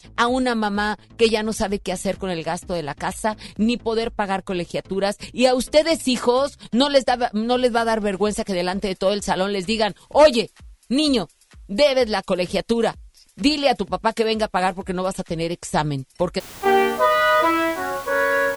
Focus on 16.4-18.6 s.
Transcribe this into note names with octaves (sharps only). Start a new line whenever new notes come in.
A#3 D4 G4
B4 D#5
E4
C#4 F#4
C#4 A#4 B4 C#5